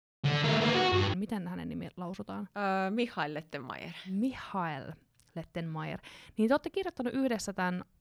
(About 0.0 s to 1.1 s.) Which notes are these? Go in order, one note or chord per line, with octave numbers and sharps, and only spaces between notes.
D3
A3 A#4
A#3 B3
F#4
G2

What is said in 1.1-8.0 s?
Miten hänen nimi lausutaan? Öö, Mihail Lettenmeier. Mihail Lettenmeier. Niin te olette kirjoittanut yhdessä tämän